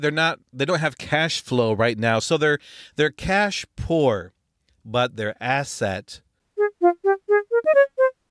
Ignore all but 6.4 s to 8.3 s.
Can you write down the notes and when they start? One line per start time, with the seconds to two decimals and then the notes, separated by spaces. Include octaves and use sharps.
6.58 G#4
6.82 F4
7.04 G4
7.29 G#4
7.51 A#4
7.65 D#5
7.75 C#5
7.98 C5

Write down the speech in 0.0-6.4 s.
they're not. They don't have cash flow right now, so they're they're cash poor, but they're asset